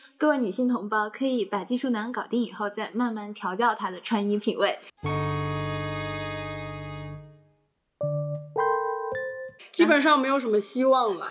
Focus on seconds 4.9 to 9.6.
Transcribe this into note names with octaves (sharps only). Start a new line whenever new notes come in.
G1 D3 D#4 G#4 C#6
D3 D5
A4 A#4 G5 B5 C6 G6
C5 A6